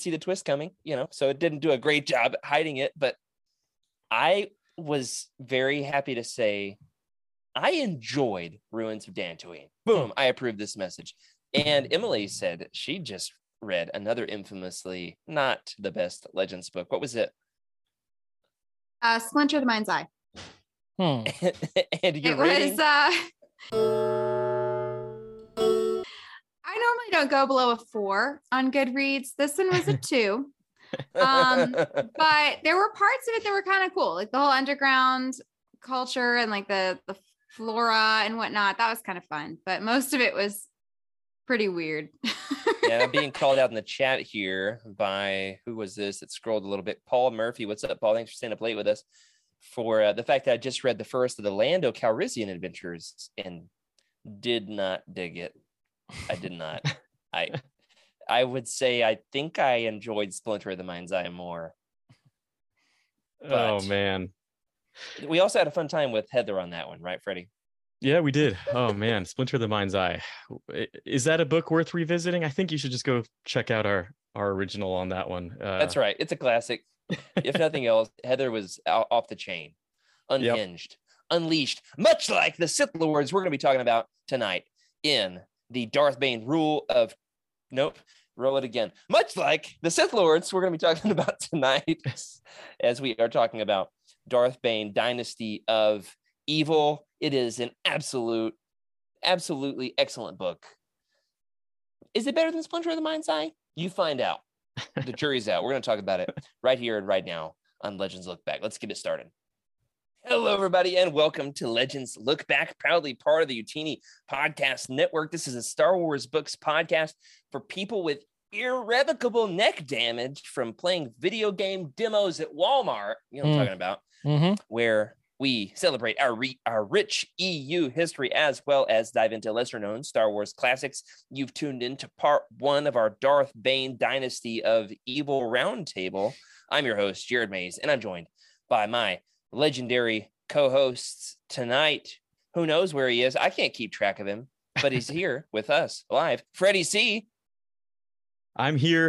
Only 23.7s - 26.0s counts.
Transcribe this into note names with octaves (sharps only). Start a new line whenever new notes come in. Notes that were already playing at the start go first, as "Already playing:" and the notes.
B2 A3
A3 F#4